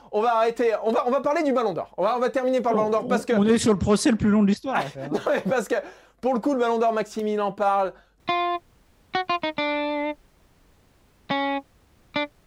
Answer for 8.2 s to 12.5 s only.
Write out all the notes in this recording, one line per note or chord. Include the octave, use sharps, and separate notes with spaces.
F4
F#4
F4
D#4
D4
C#4
D4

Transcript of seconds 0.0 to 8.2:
On va arrêter, on va, on va parler du Ballon d'Or. On va, on va terminer par le Ballon d'Or parce que on est sur le procès le plus long de l'histoire. parce que pour le coup, le Ballon d'Or, Maxime, il en parle